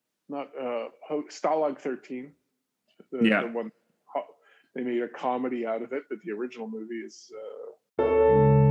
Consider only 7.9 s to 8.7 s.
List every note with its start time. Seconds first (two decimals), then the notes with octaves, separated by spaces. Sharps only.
7.98 D2 A4 C#5
8.28 C#3 G#3 D4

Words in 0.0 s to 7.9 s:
not uh, Stalag 13. The, Yeah. the one they made a comedy out of it, but the original movie is, uh,